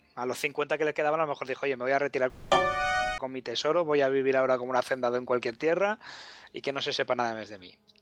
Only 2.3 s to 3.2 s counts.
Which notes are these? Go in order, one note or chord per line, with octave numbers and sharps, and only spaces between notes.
F#3 F4 D5 D#5 F#5 D6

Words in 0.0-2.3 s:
a los 50 que le quedaban, a lo mejor dijo, oye, me voy a retirar